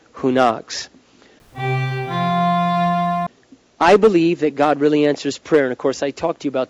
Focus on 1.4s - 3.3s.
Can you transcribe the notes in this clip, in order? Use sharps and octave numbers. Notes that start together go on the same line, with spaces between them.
C3 G4
F3 F4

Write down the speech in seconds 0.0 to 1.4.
who knocks.